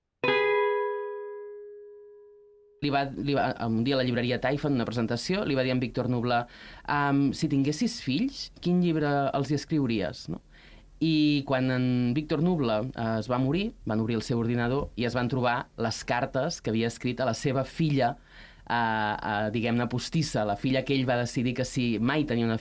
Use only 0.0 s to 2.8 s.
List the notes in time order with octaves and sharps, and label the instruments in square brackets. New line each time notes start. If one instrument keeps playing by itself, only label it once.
[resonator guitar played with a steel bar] G#4 B4